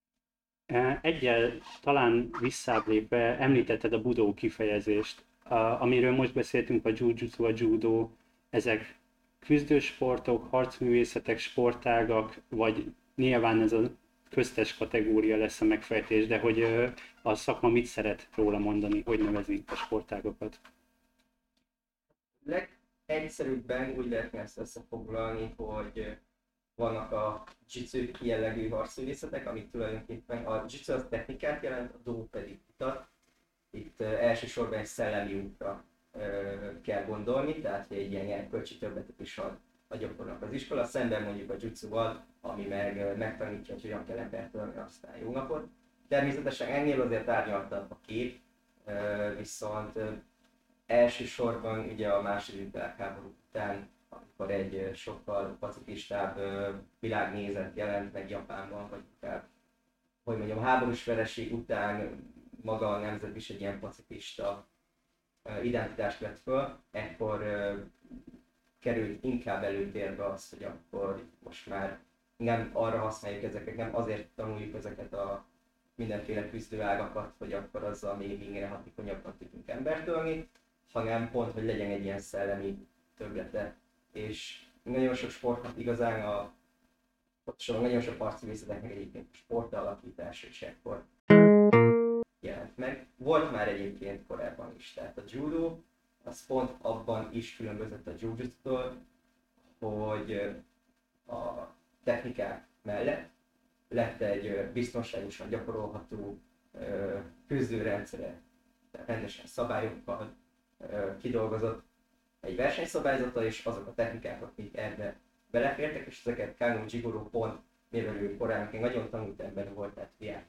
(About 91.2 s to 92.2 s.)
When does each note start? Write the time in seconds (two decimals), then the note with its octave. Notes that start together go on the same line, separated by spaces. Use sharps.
91.30 E3 G#3
91.73 A#2 A#3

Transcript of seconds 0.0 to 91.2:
Egyel talán visszáblépve említetted a budó kifejezést, amiről most beszéltünk, a jiu-jitsu, a judo, ezek küzdősportok, harcművészetek, sportágak, vagy nyilván ez a köztes kategória lesz a megfejtés, de hogy a szakma mit szeret róla mondani, hogy nevezi a sportágokat? Legegyszerűbben úgy lehetne ezt összefoglalni, hogy vannak a jitsu jellegű harcművészetek, amik tulajdonképpen a jitsu az technikát jelent, a do pedig utat. Itt elsősorban egy szellemi útra kell gondolni, tehát hogy egy ilyen erkölcsi többletet is ad a gyakornak az iskola, szemben mondjuk a jutsuval, ami meg megtanítja, hogy hogyan kell embert ölni, aztán jó napot. Természetesen ennél azért árnyaltabb a kép, viszont elsősorban ugye a második világháború után, amikor egy sokkal pacifistább világnézet jelent meg Japánban, vagy akár, hogy mondjam, háborús vereség után maga a nemzet is egy ilyen pacifista identitást vett föl, ekkor került inkább előtérbe az, hogy akkor most már nem arra használjuk ezeket, nem azért tanuljuk ezeket a mindenféle küzdőágakat, hogy akkor azzal még minél hatékonyabban tudunk embert ölni, hanem pont, hogy legyen egy ilyen szellemi töblete. És nagyon sok sportnak igazán a pontosan nagyon sok harcművészeteknek egyébként sportalakítása is ekkor